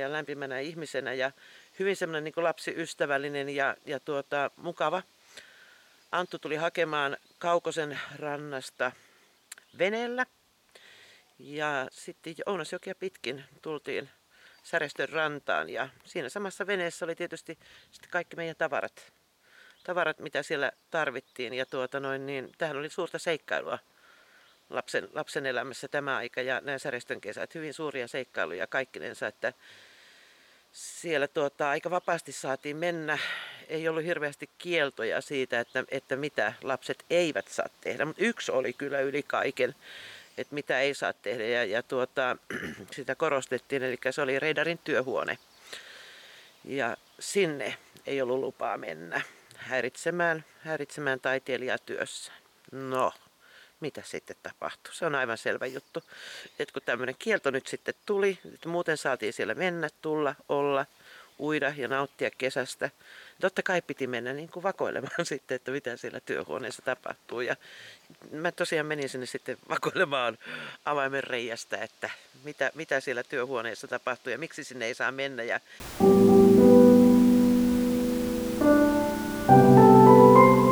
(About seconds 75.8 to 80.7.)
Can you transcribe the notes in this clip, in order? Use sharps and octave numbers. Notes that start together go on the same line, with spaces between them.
A2 G3 B3 G4
G4
B3 B4
D4 D5
C3 G3 B3 G4 G5
A4 A5
B4 B5
C5 C6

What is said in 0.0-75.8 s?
ja lämpimänä ihmisenä ja hyvin semmoinen niin lapsiystävällinen ja, ja tuota, mukava. Anttu tuli hakemaan Kaukosen rannasta veneellä ja sitten Ounasjokia pitkin tultiin Särestön rantaan ja siinä samassa veneessä oli tietysti sitten kaikki meidän tavarat tavarat, mitä siellä tarvittiin. Ja tuota noin, niin, tähän oli suurta seikkailua lapsen, lapsen elämässä tämä aika ja nämä särestön kesät. Hyvin suuria seikkailuja kaikkinensa, että siellä tuota, aika vapaasti saatiin mennä. Ei ollut hirveästi kieltoja siitä, että, että mitä lapset eivät saa tehdä, mutta yksi oli kyllä yli kaiken, että mitä ei saa tehdä ja, ja tuota, sitä korostettiin, eli se oli Reidarin työhuone. Ja sinne ei ollut lupaa mennä häiritsemään, häiritsemään taiteilijatyössä. No, mitä sitten tapahtui? Se on aivan selvä juttu. Että kun tämmöinen kielto nyt sitten tuli, että muuten saatiin siellä mennä, tulla, olla, uida ja nauttia kesästä. Totta kai piti mennä niin kuin vakoilemaan sitten, että mitä siellä työhuoneessa tapahtuu. Ja mä tosiaan menin sinne sitten vakoilemaan avaimen reijästä, että mitä, mitä siellä työhuoneessa tapahtuu ja miksi sinne ei saa mennä ja